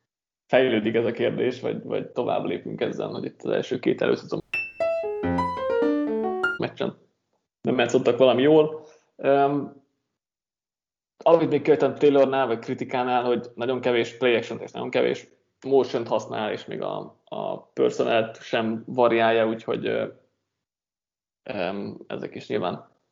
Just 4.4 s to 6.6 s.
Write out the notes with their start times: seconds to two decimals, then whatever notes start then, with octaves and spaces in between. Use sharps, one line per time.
4.54 E7
4.80 E5
5.03 G#4
5.23 F2
5.38 B5
5.57 C5
5.70 A#4
5.82 D4
6.07 A3
6.23 F#4
6.43 F6